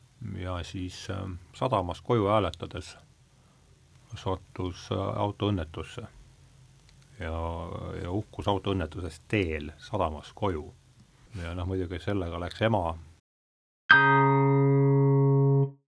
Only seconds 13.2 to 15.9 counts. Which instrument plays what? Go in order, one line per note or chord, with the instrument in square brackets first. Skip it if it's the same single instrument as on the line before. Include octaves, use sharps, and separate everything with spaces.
[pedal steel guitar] C#3 A#5 D#6 G6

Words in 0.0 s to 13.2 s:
ja siis äh, sadamas koju hääletades sattus äh, autoõnnetusse ja, ja hukkus autoõnnetusest teel sadamas koju. ja noh, muidugi sellega läks ema